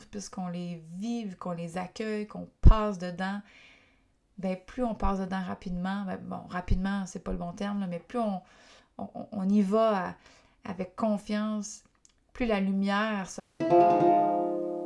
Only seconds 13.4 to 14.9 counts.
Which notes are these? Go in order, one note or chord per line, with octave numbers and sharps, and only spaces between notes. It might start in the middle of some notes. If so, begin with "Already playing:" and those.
E4
F3
G#3
D#4
F3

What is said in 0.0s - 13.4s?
plus qu'on les vive, qu'on les accueille, qu'on passe dedans, ben plus on passe dedans rapidement, ben bon, rapidement, c'est pas le bon terme, mais plus on, on, y va avec confiance, plus la lumière se